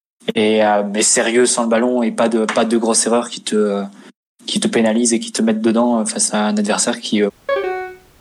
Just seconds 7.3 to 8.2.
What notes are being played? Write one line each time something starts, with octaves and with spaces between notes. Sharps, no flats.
C#5
G4
F#4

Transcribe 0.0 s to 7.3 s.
et mais sérieux sans le ballon et pas de pas de grosses erreurs qui te qui te pénalisent et qui te mettent dedans euh, face à un adversaire qui euh,